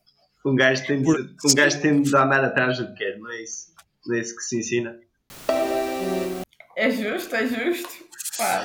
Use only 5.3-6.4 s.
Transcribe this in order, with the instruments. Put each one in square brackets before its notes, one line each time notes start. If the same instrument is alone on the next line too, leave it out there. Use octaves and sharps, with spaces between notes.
[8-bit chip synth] C4 G4 [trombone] E4 [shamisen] E5
[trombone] F#3